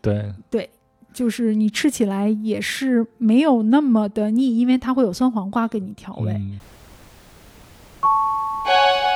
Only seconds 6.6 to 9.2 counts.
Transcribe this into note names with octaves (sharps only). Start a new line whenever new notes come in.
A5 C#6
C#5 F#5 G#5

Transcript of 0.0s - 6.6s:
对对。就是你吃起来也是没有那么的腻，因为它会有酸黄瓜给你调味，